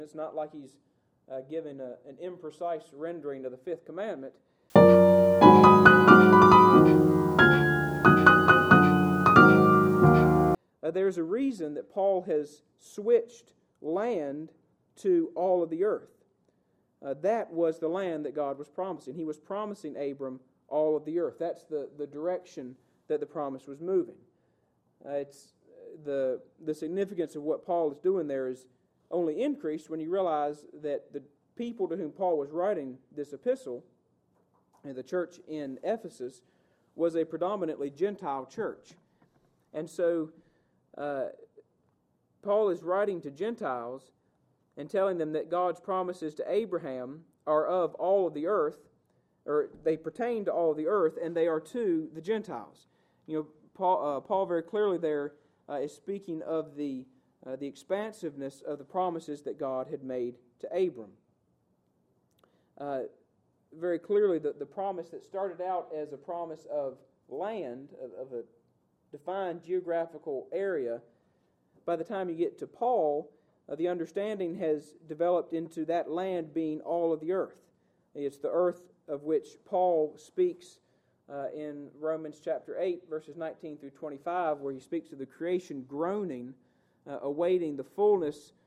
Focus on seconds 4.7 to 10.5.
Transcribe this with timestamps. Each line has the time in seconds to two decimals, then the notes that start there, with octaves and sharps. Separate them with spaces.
4.76 F#2 F3 A#4 D5
5.41 G#2 D#3 F#3 G#5 B5
5.63 B5 D#6
5.85 D#6 F#6
6.07 G#2 F#3 D6 F6
6.33 B5
6.42 D6
6.52 B5 D#6
6.73 F2 D#3 F#3
7.39 D2 D3 F3 F6 G#6
8.05 F#2 D#3 F#3 D#6 F#6
8.26 D#6 F#6
8.48 D#6 F#6
8.71 F#2 D3 F3 D#6 F#6
9.26 D#6
9.36 G#2 D#3 F#3 D6 F6
10.02 D#2 D#3 F#3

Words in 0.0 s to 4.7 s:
It's not like he's uh, given a, an imprecise rendering of the fifth commandment,